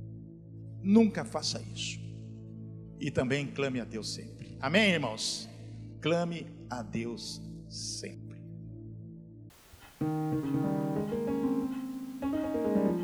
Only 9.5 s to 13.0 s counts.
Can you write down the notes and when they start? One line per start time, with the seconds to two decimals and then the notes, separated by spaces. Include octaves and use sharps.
10.01 D#3
10.32 D#3
10.43 C#3
10.54 D#3
10.64 G3
10.96 G#3
11.12 A#3
11.27 C#4
11.43 C4
12.22 C#4
12.33 D#4
12.43 C#4
12.54 A#3
12.64 G#3
12.75 G3
12.86 F3